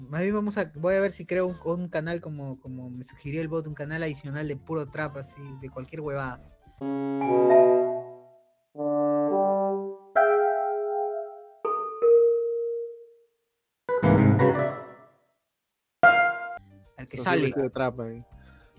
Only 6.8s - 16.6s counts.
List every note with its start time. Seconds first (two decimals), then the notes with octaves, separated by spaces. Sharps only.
6.81 C#3
7.21 B2 G#5
7.50 E5 A5
8.77 D3
9.31 G3
10.16 G#4 E5 F5 G5
11.65 A4
12.02 A#4
13.89 B4
14.03 C2 G#2 E3 A#3
14.17 C2 G#2 C3
14.39 C#3 F#4 B4 A#5
14.55 D5 E5
16.03 F5